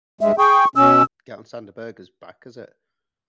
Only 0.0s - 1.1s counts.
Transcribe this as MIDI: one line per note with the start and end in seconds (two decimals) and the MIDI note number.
0.21 0.32 43
0.21 0.32 56
0.21 0.36 76
0.38 0.65 68
0.38 0.65 79
0.38 0.68 85
0.76 1.02 47
0.76 1.02 61
0.76 1.03 88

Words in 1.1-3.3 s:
get on Sander Berge's back, has it?